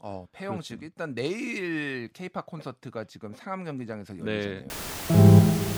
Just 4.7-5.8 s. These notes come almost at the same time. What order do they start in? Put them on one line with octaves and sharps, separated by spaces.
E3 G#2 G3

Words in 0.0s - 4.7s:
어, 폐영식 그렇죠. 일단 내일 케이팝 콘서트가 지금 상암 경기장에서 네, 열리잖아요.